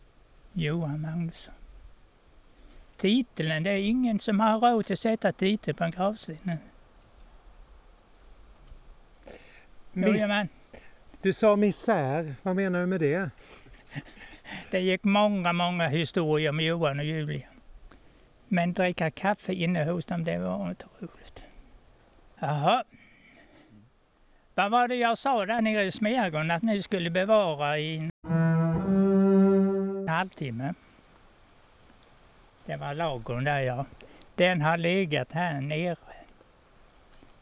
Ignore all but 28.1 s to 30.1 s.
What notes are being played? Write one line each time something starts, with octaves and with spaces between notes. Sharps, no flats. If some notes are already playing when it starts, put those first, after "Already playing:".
E3
G3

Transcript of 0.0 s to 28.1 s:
Johan Magnusson. Titeln, det är ingen som har råd att sätta titel på en gravsten nu. Miss, du sa misär, vad menar du med det? Det gick många, många historier om Johan och Julia. Men dricka kaffe inne hos dem, det var inte roligt. Jaha. Vad var det jag sa där nere i Smedjagården att ni skulle bevara i en